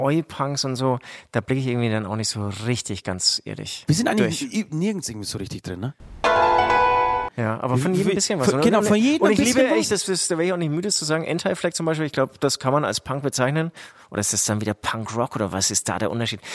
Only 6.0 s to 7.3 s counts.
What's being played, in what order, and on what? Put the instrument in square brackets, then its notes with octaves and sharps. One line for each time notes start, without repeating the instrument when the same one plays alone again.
[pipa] A3 F4 B4
[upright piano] G#5
A5
G#5
F#5
[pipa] B4 [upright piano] G#5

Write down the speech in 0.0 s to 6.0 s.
Oi-Punks und so, da blicke ich irgendwie dann auch nicht so richtig ganz ehrlich. wir sind eigentlich durch. nirgends irgendwie so richtig drin, ne?